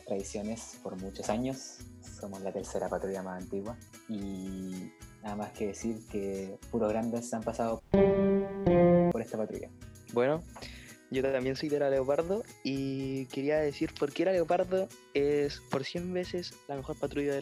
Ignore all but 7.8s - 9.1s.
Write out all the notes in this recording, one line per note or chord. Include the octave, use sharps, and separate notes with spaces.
G3
F3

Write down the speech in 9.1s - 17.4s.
por esta patrulla. Bueno, yo también soy de la Leopardo y quería decir por qué la Leopardo es por 100 veces la mejor patrulla de